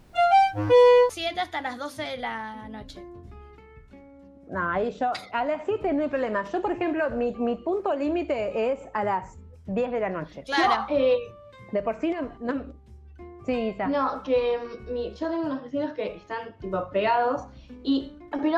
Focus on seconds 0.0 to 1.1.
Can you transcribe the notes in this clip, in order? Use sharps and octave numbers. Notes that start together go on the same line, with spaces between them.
F5
G5
G#2
B4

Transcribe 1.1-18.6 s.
7 hasta las 12 de la noche. No, ahí yo, a las 7 no hay problema. Yo, por ejemplo, mi, mi punto límite es a las 10 de la noche. Claro. Yo, eh, De por sí no... no- sí, Isa. No, que mm, mi, yo tengo unos vecinos que están tipo pegados y pero